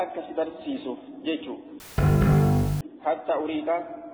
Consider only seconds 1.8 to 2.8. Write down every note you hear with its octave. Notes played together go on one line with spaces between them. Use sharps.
G1
G1